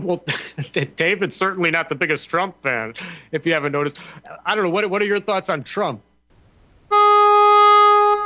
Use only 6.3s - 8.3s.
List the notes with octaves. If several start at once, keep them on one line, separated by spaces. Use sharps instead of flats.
G#4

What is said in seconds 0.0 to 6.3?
Well, David's certainly not the biggest Trump fan. If you haven't noticed, I don't know. What what are your thoughts on Trump